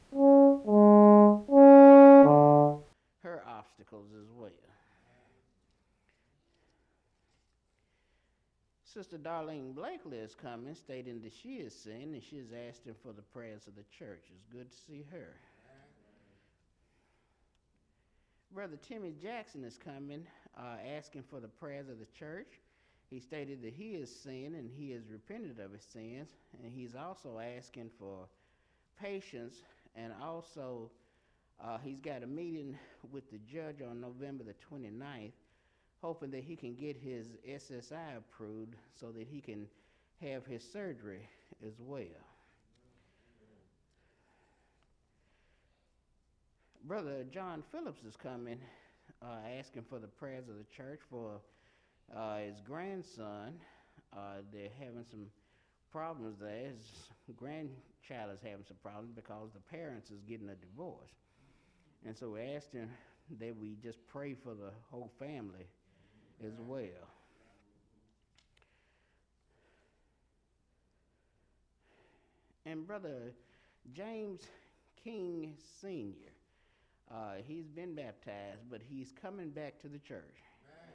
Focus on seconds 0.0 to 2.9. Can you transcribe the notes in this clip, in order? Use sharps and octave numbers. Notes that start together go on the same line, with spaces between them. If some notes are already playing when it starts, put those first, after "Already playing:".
C#4
G#3
C#4
D3